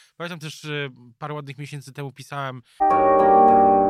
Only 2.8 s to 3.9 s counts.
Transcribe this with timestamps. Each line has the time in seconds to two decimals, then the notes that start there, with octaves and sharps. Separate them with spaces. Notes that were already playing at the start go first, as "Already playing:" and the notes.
Already playing: D#4 G4
2.90 G2 A#4 C#5
3.19 G3 A#3
3.48 G2